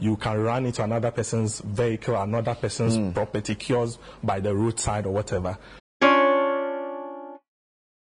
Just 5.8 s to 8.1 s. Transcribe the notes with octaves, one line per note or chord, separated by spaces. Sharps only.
C#4 D4 F4 C#5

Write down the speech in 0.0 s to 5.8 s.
You can run into another person's vehicle, another person's hmm. property, caused by the roadside or whatever.